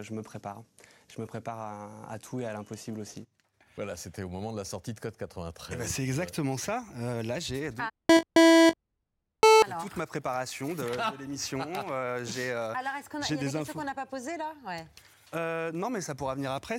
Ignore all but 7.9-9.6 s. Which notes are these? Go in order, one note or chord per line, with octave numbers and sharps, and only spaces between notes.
E4
E4
A4